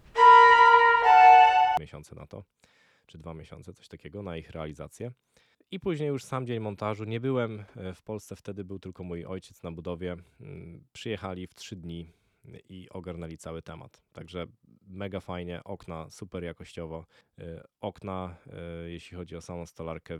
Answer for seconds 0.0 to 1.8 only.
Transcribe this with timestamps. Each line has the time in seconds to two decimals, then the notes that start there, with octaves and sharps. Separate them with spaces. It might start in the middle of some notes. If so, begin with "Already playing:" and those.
0.17 A#4 B5
1.04 F#5 A5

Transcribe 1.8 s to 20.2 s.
miesiące na to, czy dwa miesiące, coś takiego, na ich realizację. I później już sam dzień montażu. Nie byłem e, w Polsce wtedy, był tylko mój ojciec na budowie. Mm, przyjechali w trzy dni i ogarnęli cały temat. Także mega fajnie, okna super jakościowo. Y, okna, y, jeśli chodzi o samą stolarkę,